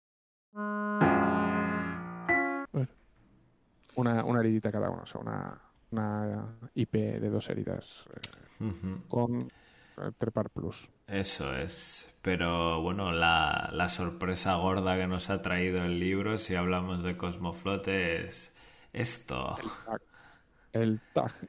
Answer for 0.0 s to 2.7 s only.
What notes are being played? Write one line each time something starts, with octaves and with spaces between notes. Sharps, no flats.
G#3
A#1 F#2 F3 G5
C#4 F4 B6